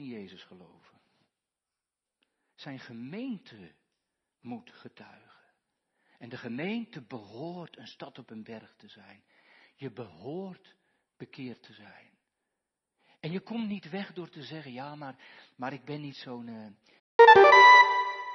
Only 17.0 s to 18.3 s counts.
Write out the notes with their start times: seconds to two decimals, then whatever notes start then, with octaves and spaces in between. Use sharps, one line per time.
17.19 A#4
17.27 A5
17.36 G4
17.44 D5
17.52 B5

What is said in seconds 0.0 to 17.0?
in Jezus geloven. Zijn gemeente moet getuigen. En de gemeente behoort een stad op een berg te zijn. Je behoort bekeerd te zijn. En je komt niet weg door te zeggen, ja, maar, maar ik ben niet zo'n uh,